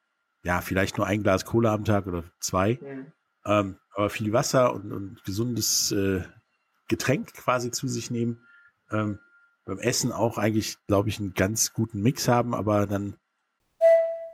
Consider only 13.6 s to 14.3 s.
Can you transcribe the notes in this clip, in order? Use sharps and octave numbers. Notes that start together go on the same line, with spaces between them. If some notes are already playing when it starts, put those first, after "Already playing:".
E5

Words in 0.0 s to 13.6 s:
ja vielleicht nur ein Glas Cola am Tag oder zwei, mhm. ähm, aber viel Wasser und, und gesundes äh, Getränk quasi zu sich nehmen. Ähm, beim Essen auch eigentlich, glaube ich, einen ganz guten Mix haben, aber dann